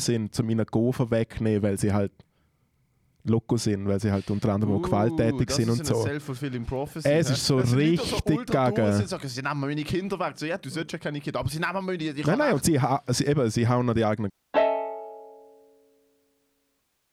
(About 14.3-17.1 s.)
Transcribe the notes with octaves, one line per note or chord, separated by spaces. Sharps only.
C#4 A4 D#5 E5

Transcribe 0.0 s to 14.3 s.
sind, um ihnen Gofen wegnehmen, weil sie halt loco sind, weil sie halt unter anderem auch gewalttätig sind ist und so. prophecy. Es ist so Leute richtig durch gaga. sagen, sie nehmen meine Kinder weg. So, ja, du sollst ja keine Kinder, aber sie nehmen meine, ich Nein, nein, und sie, ha sie, eben, sie hauen an die eigenen